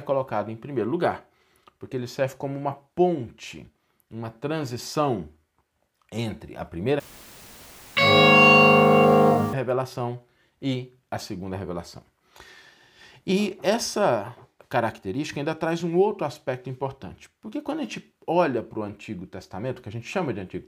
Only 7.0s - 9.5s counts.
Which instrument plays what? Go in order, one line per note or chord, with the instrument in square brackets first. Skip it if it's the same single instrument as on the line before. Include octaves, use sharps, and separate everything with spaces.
[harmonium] G#2 D#3 A#3 [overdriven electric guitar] C#5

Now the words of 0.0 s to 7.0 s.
é colocado em primeiro lugar, porque ele serve como uma ponte, uma transição entre a primeira